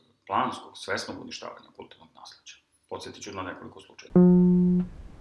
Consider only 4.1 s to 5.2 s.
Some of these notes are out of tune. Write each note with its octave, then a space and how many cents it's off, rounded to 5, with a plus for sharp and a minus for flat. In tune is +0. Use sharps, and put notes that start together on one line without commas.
F3 +45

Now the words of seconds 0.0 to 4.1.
planskog, svesnog uništavanja kulturnog nasleđa. Podsjetit ću na nekoliko slučaja.